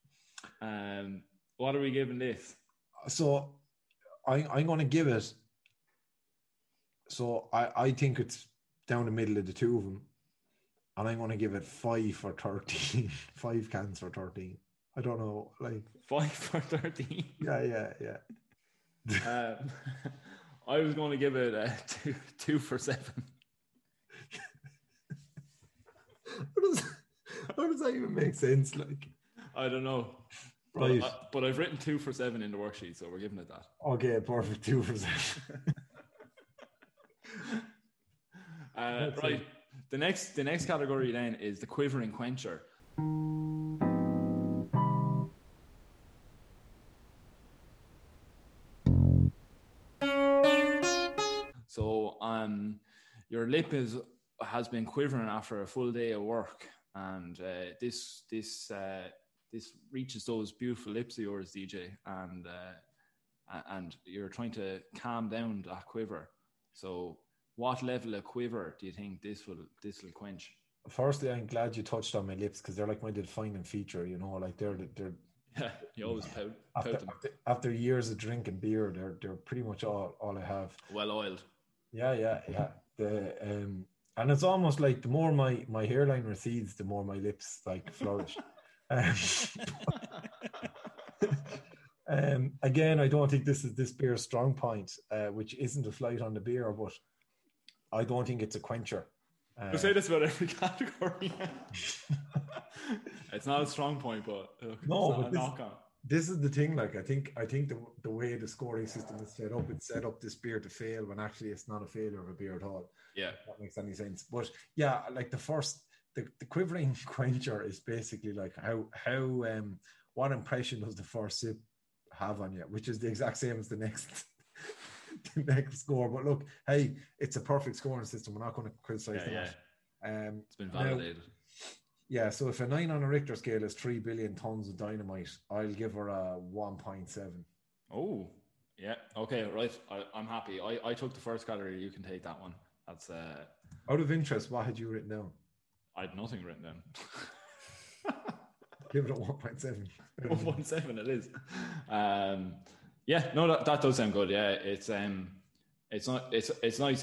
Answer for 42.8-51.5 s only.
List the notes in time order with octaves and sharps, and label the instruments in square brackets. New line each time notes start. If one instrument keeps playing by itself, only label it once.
[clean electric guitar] D#3
G#2 F3 B3 C4 D#4 G4
C3 D#3 G3 A5 B5
[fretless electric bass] F1
[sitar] C#4
D4
F4
G#4